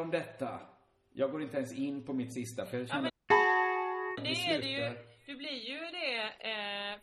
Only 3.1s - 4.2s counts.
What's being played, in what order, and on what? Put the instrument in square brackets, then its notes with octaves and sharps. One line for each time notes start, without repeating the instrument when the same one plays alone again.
[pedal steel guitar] F#4 [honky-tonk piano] G#4 A5 B5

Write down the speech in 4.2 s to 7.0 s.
att det är det ju. Du blir ju det eh,